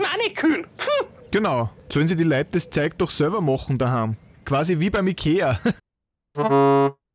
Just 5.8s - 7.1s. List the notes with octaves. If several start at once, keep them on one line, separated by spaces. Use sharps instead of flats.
D3
A3
C#3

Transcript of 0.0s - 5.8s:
man auch nicht kühlen. Puh. Genau. Sollen sie die Leute das Zeug doch selber machen daheim. Quasi wie beim Ikea.